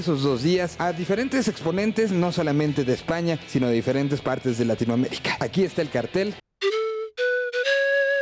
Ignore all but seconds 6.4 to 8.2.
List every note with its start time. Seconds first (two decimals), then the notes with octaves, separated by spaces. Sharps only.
6.62 G4
6.71 A4
7.18 B4
7.53 B4
7.64 C#5